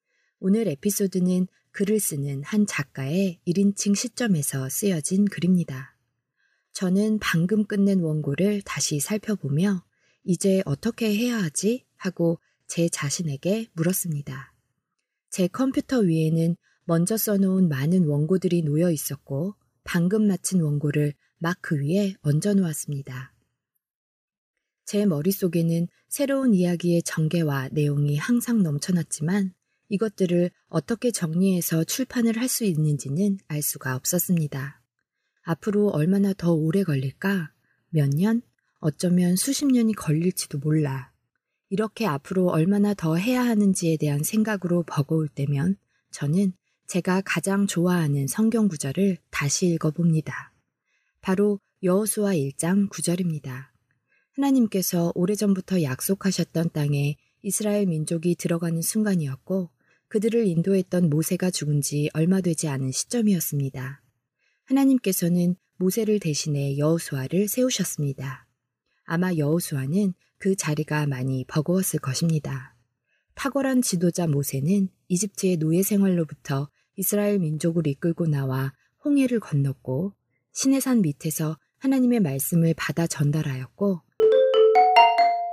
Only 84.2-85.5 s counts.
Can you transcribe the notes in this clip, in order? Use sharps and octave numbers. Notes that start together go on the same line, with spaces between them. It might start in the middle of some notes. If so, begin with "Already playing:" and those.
Already playing: A4
C5
A4
F#5
F5 A#5
F5